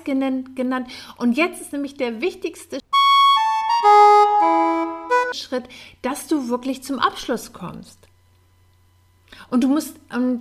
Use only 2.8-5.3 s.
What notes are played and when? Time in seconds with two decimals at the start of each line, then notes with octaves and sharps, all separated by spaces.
2.93 C#6
3.37 A5
3.69 A#5
3.83 G#4
4.41 E4
5.10 B4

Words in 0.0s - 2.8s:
genannt, genannt. Und jetzt ist nämlich der wichtigste